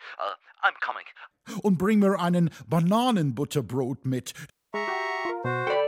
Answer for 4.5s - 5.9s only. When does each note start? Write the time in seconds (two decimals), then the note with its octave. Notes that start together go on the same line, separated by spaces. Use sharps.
4.74 G#3 E5 A#5 C#6
4.88 F#4 G4
5.25 F4 A#4
5.44 B2 F#4 C5
5.67 A4 D5 G5 B5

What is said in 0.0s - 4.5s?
Uh, I'm coming. Und bring mir einen Bananenbutterbrot mit.